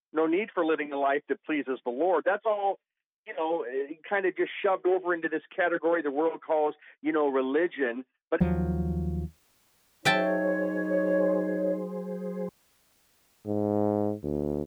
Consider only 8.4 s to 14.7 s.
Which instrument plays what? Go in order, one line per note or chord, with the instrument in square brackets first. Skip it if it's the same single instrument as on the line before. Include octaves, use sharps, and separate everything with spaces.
[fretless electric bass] D#2 F3 F#3
[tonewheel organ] F#3 G#4 C5 [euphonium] D#4 [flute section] C#5 [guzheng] E5 G5 A5
[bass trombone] G#2
D2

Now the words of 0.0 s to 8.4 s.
no need for living a life that pleases the Lord. That's all, you know, kind of just shoved over into this category the world calls, you know, religion, but